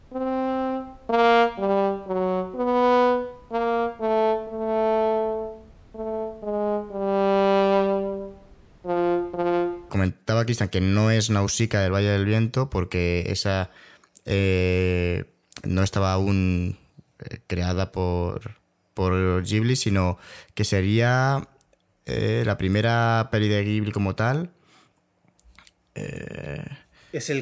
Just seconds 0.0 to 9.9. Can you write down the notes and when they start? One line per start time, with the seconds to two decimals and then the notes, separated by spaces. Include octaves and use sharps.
0.13 C4
1.10 A#3
1.58 G3
2.07 F#3
2.55 B3
3.52 A#3
4.01 A3
4.48 A3
5.95 A3
6.43 G#3
6.92 G3
8.85 F3
9.34 F3